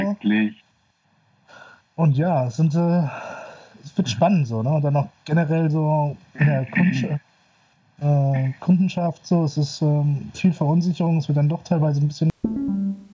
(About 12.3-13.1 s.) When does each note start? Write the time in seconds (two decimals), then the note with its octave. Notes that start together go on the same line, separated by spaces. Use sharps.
12.44 A3
12.56 C#4
12.68 G3